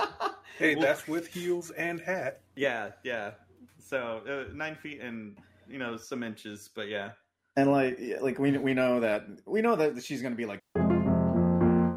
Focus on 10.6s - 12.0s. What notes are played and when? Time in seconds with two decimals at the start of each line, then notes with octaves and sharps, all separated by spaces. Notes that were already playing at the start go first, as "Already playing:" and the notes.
10.75 F2 C3 G#3 G#4
10.90 F4
11.04 F2 C3 G#3
11.32 F2 F3 A#3
11.61 F2 F3 A#3 F4